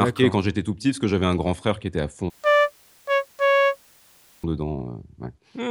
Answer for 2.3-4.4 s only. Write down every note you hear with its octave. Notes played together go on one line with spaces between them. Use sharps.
D5
C#5
C#5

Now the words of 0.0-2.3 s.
Marqué quand j'étais tout petit, parce que j'avais un grand frère qui était à fond